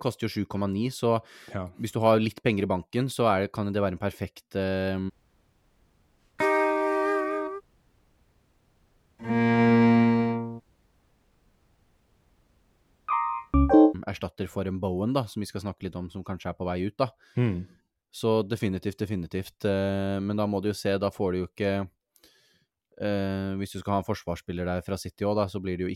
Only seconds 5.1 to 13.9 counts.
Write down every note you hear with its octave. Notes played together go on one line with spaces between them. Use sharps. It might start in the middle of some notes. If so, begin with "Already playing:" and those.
D#4 G4
A#2 A#3
A#5 C6 D6 D#6
C#2 C#4 D6
D#4 A4 C5 C#5 G5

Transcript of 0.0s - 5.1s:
Koster jo 7,9, så Ja. hvis du har litt penger i banken, så er, kan det være en perfekt eh,